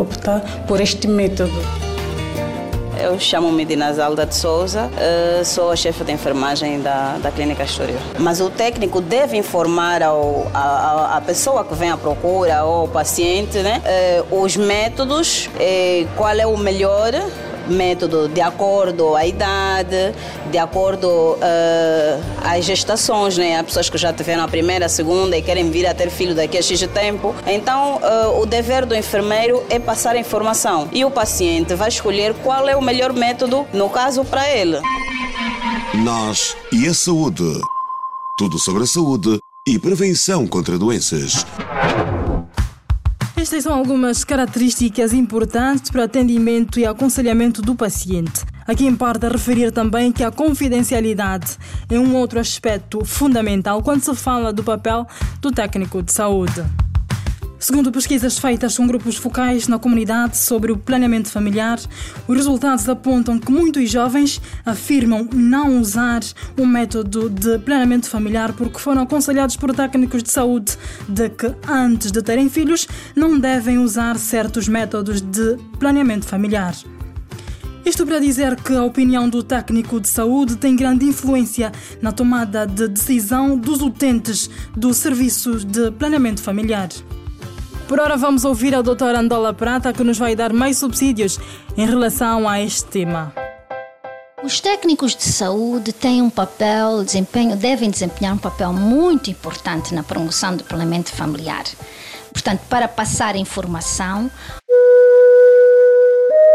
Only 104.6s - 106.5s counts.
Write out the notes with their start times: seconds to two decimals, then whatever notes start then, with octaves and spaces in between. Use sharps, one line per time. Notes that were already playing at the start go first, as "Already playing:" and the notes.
104.70 B4
106.31 D#5